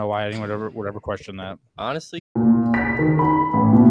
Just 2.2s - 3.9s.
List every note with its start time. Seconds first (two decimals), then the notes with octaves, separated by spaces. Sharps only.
2.35 A#2
2.74 B6
2.99 D#3
3.19 B5
3.53 A1
3.73 B2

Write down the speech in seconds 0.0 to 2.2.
know why anyone would ever would ever question that honestly,